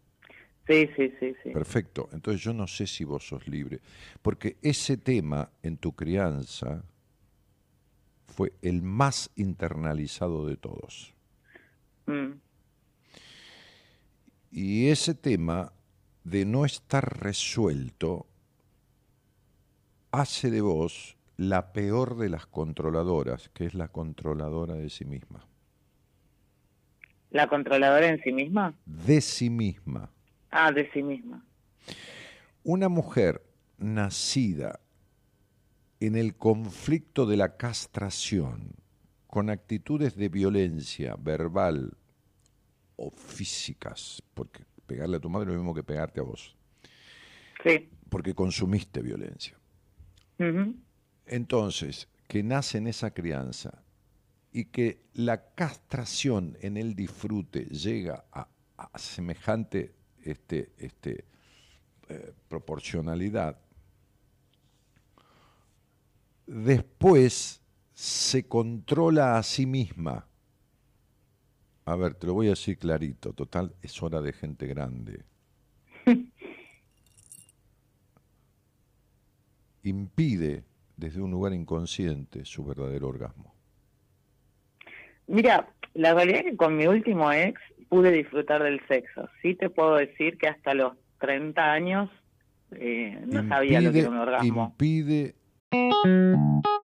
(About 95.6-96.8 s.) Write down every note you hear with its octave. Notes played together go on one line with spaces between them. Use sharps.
B3
G#4
F#3
D2
G#4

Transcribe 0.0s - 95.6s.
Sí, sí, sí, sí. Perfecto. Entonces yo no sé si vos sos libre. Porque ese tema en tu crianza fue el más internalizado de todos. Mm, Y ese tema de no estar resuelto hace de vos la peor de las controladoras, que es la controladora de sí misma. ¿La controladora en sí misma? De sí misma. Ah, de sí misma. Una mujer nacida en el conflicto de la castración, con actitudes de violencia verbal o físicas, porque pegarle a tu madre es lo mismo que pegarte a vos, Sí. porque consumiste violencia. Entonces, que nace en esa crianza y que la castración en el disfrute llega a, a semejante este, este, eh, proporcionalidad, después se controla a sí misma. A ver, te lo voy a decir clarito, total, es hora de gente grande. Impide desde un lugar inconsciente su verdadero orgasmo. Mira, la realidad es que con mi último ex pude disfrutar del sexo. Sí te puedo decir que hasta los 30 años eh, no sabía lo que era un orgasmo. impide,